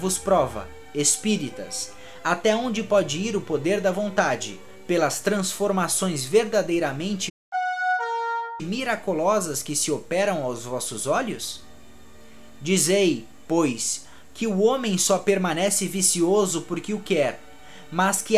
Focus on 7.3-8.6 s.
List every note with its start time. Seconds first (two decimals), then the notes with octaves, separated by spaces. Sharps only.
7.54 F#5
8.00 A#4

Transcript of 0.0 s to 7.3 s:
vos prova, espíritas, até onde pode ir o poder da vontade, pelas transformações verdadeiramente